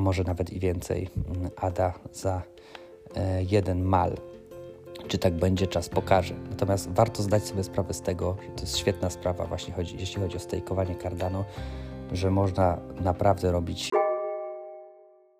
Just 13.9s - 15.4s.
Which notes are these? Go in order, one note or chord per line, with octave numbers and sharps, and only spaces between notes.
F#4 G#4 D#5 G5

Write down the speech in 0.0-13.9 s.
może nawet i więcej mm, ADA za e, jeden mal. Czy tak będzie, czas pokaże. Natomiast warto zdać sobie sprawę z tego, że to jest świetna sprawa, właśnie chodzi, jeśli chodzi o stejkowanie Cardano, że można naprawdę robić